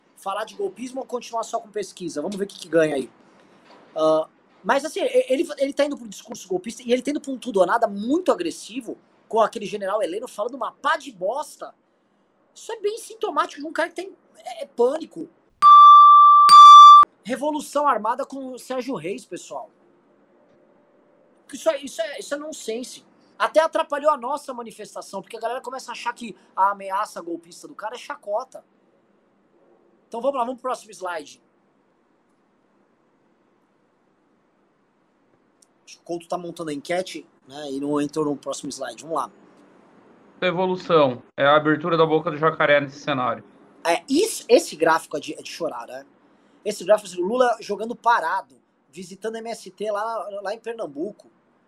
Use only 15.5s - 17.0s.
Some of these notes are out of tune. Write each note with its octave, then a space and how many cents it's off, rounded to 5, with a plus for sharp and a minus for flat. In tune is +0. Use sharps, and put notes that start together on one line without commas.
D6 -5
D6 -5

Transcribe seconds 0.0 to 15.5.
Falar de golpismo ou continuar só com pesquisa? Vamos ver o que, que ganha aí. Uh, mas assim, ele, ele tá indo pro discurso golpista e ele tá indo pra um tudo ou nada muito agressivo com aquele general Heleno falando uma pá de bosta. Isso é bem sintomático de um cara que tem é, é pânico.